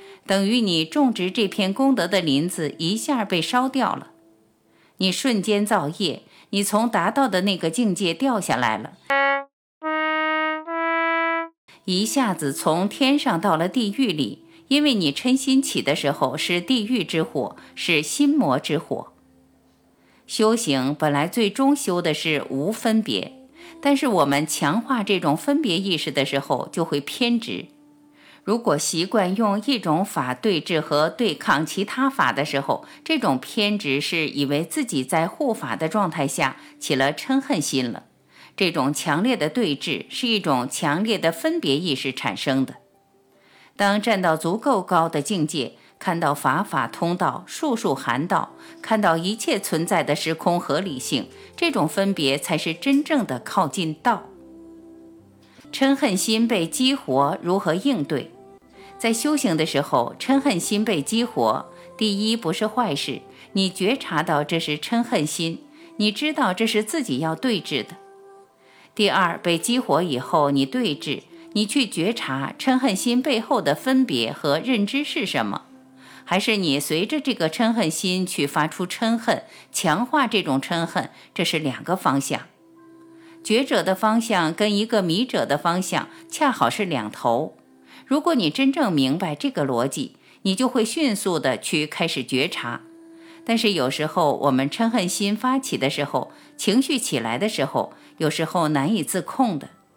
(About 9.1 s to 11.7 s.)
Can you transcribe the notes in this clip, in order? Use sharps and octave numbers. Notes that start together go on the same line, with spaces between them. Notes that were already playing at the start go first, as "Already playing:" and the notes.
Already playing: C#4
D#4
E4